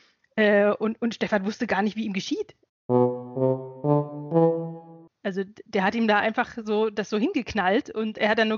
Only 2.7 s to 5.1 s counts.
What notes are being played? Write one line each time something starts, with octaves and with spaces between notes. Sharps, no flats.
B2
C3
D3
E3